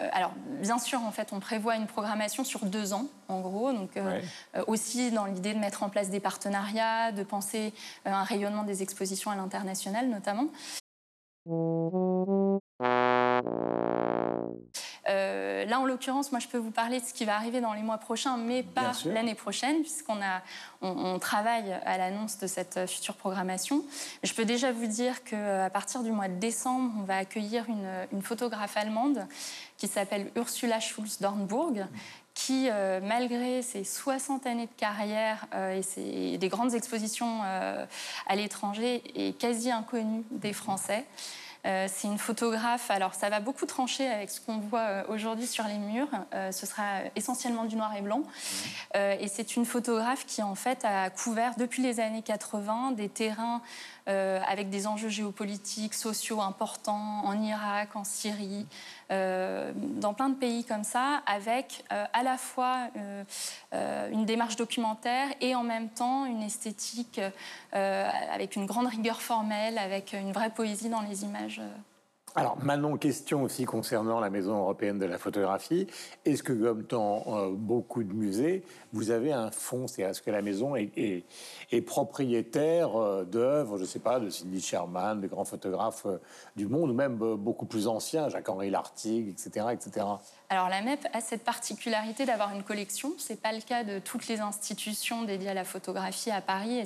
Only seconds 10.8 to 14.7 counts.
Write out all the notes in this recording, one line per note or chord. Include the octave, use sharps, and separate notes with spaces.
E3
F#3
G3
B2
A#1